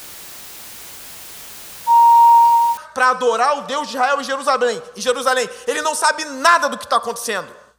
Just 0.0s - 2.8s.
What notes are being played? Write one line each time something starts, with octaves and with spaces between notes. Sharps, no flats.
A#5